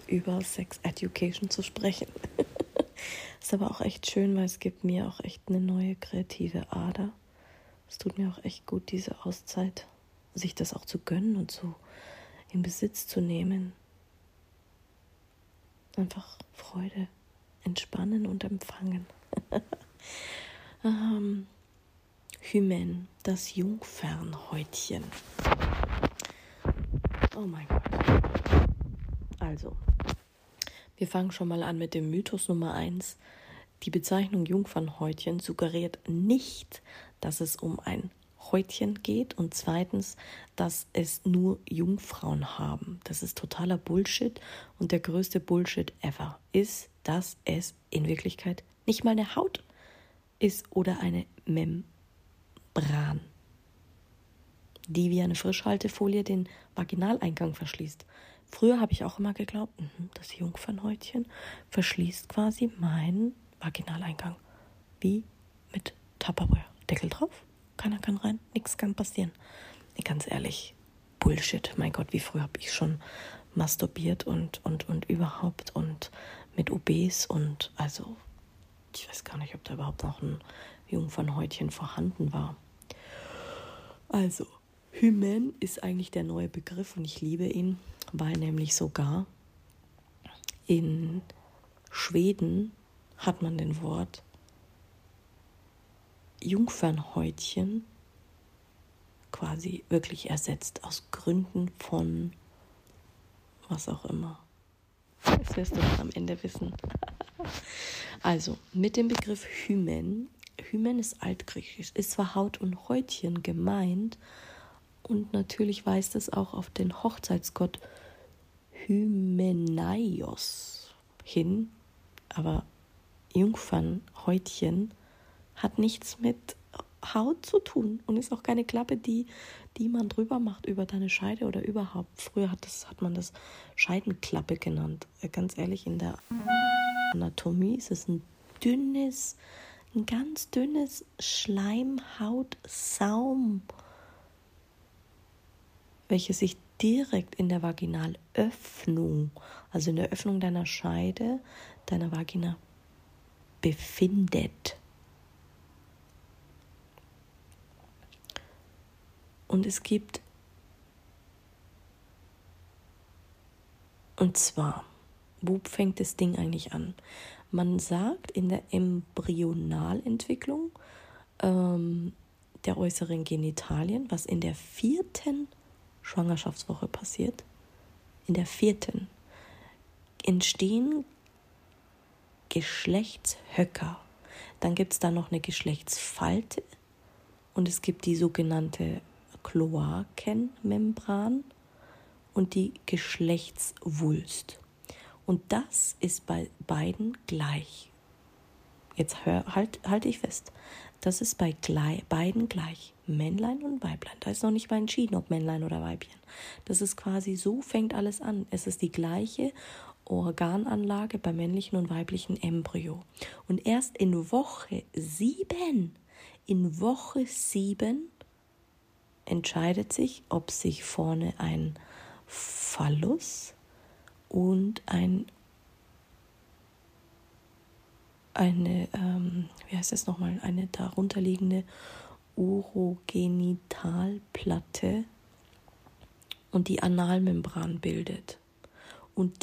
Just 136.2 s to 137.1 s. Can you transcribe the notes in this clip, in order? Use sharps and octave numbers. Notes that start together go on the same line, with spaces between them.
A#3
G#3
A#3 F#5
B3
F#5